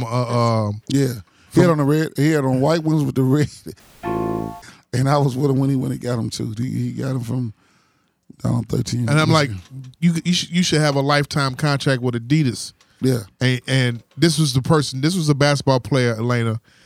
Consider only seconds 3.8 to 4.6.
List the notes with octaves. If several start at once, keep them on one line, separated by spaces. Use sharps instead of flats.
A1 F4 F5 A5 C#6